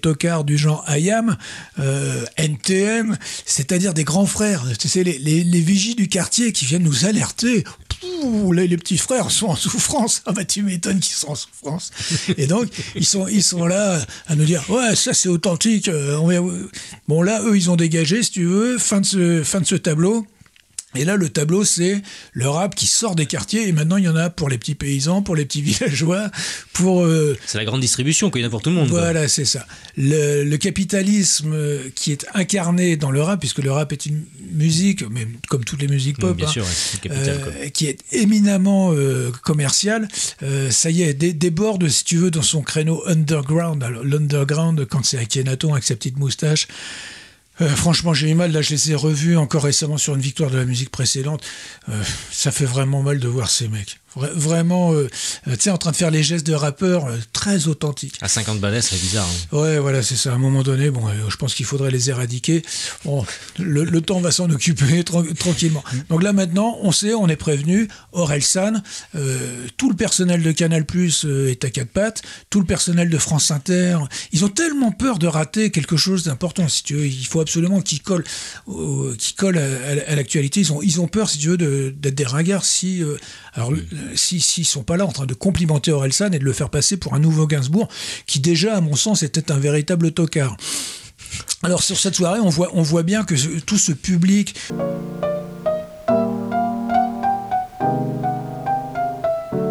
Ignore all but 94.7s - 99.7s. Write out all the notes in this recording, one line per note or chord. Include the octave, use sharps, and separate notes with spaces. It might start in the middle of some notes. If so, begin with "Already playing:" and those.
Already playing: D3 F3 A#3
C#5
D5
D#5
A#2 G3 A#3 E5
F5
F5
F#5
G5
F#5
C3 D#3 G#3 B3 G5
F#5
G5
F5
E5
D3 F#3 A3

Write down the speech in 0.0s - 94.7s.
tocards du genre IAM, euh, NTM, c'est-à-dire des grands frères, sais, les, les, vigies du quartier qui viennent nous alerter. Les, petits frères sont en souffrance. Ah bah tu m'étonnes qu'ils sont en souffrance. Et donc ils sont ils sont là à nous dire ouais ça c'est authentique. Bon là eux ils ont dégagé si tu veux fin de ce fin de ce tableau. Et là, le tableau, c'est le rap qui sort des quartiers. Et maintenant, il y en a pour les petits paysans, pour les petits villageois, pour euh, C'est la grande distribution, quoi. Il y en a pour tout le monde. voilà, c'est ça. Le, le capitalisme euh, qui est incarné dans le rap, puisque le rap est une musique, mais comme toutes les musiques pop, bien hein, sûr, capital, euh, qui est éminemment euh, commercial, euh, ça y est, dé- déborde, si tu veux, dans son créneau underground. Alors, l'underground, quand c'est Akhenaton avec sa petite moustache, euh, franchement, j'ai eu mal. Là, je les ai revus encore récemment sur une victoire de la musique précédente. Euh, ça fait vraiment mal de voir ces mecs. Vra- vraiment, euh, euh, tu sais, en train de faire les gestes de rappeurs euh, très authentiques. À 50 balais, c'est bizarre. hein. Ouais, voilà, c'est ça. À un moment donné, bon, euh, je pense qu'il faudrait les éradiquer. Bon, le, le temps va s'en occuper tran- tranquillement. Donc là, maintenant, on sait, on est prévenu. Orelsan, euh, tout le personnel de Canal Plus est à quatre pattes. Tout le personnel de France Inter. Ils ont tellement peur de rater quelque chose d'important. Si tu veux, il faut absolument qu'ils collent, qu'ils collent à, à- à l'actualité. Ils ont, ils ont peur, si tu veux, de- d'être des ringards. Si, euh, alors, euh, si, s'ils sont pas là en train de complimenter Orelsan et de le faire passer pour un nouveau Gainsbourg, qui déjà, à mon sens, était un véritable tocard. Alors sur cette soirée, on voit, on voit bien que tout ce public